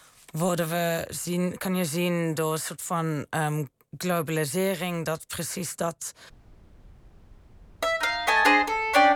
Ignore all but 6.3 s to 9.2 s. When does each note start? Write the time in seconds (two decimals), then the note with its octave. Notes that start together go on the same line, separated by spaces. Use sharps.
7.83 E5
8.01 D#4 F5
8.27 A3 D#5 G#5 A5
8.45 D4 G#4 C5 D#5
8.67 A4
8.94 C#4 D4 D5 G5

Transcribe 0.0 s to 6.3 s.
worden we zien, kan je zien door een soort van globalisering, dat precies dat,